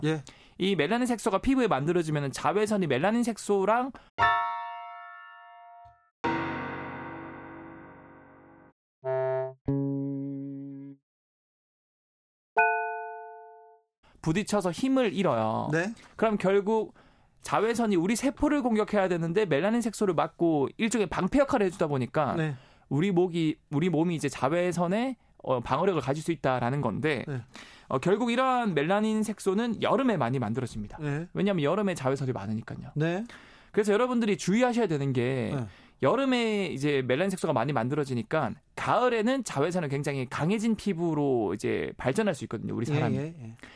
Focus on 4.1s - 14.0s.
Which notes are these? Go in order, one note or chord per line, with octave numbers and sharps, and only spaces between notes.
F5 A#5 C#6 E6 A6
F#1 B1 E3 A#4
C3
C#3
A4 F5 A5 F#6 D#7